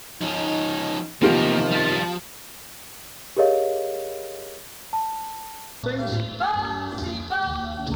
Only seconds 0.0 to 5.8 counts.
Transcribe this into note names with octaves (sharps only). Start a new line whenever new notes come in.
F3 C#4 D#4
E2 C3 D#3 F3 A#3 B3 F4 G4
G3 A5
G4 G#4 A#4 C#5 D#5 F5
A5